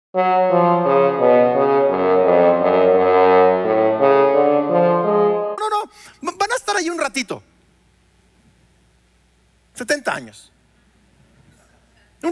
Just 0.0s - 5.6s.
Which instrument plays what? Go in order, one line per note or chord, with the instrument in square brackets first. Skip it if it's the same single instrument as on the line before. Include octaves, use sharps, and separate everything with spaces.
[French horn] F#3
F3
C#3
B2
C#3
F#2
F2
F#2
F#2
A2
C#3
D3
F3
G#3